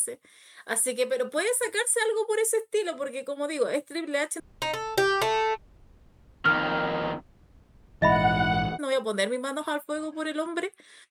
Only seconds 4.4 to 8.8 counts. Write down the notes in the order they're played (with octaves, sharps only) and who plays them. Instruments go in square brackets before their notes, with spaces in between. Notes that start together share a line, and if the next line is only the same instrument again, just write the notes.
[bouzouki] D#4
A4
G4
A3
[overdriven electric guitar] F2 D#3 [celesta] F6
[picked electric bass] A#1 G#2 E3 [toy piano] D#5 E5 B5 [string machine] F#5